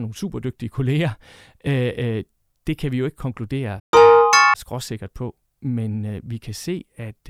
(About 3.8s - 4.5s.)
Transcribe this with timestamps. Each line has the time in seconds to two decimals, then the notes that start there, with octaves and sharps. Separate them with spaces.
3.93 A#4 G#5 C6 D#6
4.33 C#6 F6 A6 C#7 E7